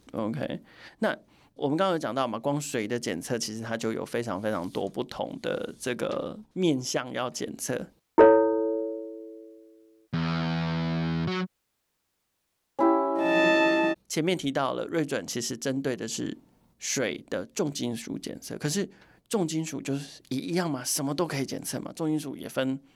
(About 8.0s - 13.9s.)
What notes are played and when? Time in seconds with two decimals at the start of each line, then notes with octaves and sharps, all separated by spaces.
8.18 E4 A4 C#5
10.13 E2
11.27 F#3
12.79 C#4 E4 G4
13.20 D#5 A5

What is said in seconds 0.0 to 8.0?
OK，那。我们刚刚有讲到嘛，光水的检测其实它就有非常非常多不同的这个面向要检测。